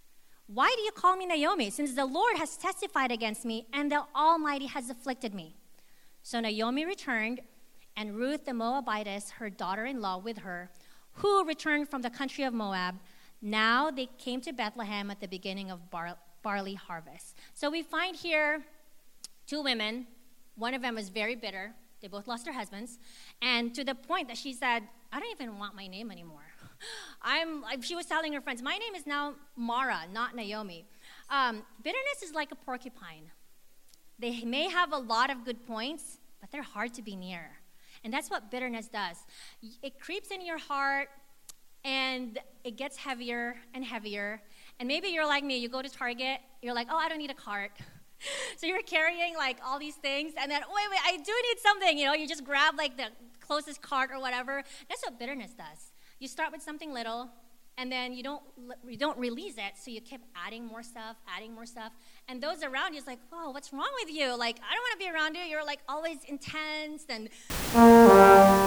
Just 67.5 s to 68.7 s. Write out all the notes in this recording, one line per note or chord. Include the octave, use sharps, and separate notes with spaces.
A#3
G3